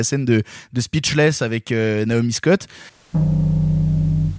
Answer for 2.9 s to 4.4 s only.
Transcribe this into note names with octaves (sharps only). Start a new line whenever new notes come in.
F#1 D#3 F#3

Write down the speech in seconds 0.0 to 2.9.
la scène de, de Speechless avec euh, Naomi Scott,